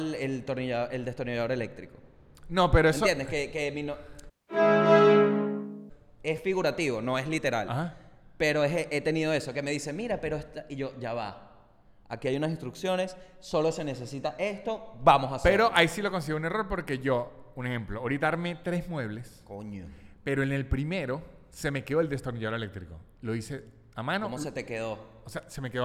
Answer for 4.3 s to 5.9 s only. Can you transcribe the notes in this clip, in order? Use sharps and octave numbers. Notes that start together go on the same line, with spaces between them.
D#3 G#3 C#4 E4 G#4
E4 G#4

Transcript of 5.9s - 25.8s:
es figurativo, no es literal. Ajá. Pero es- he tenido eso, que me dice, mira, pero esta... Y yo, ya va. Aquí hay unas instrucciones, solo se necesita esto, vamos a hacerlo. Pero ahí sí lo considero un error porque yo, un ejemplo, ahorita armé tres muebles, Coño. Pero en el primero se me quedó el destornillador eléctrico. Lo hice a mano. ¿Cómo se te quedó? O sea, se me quedó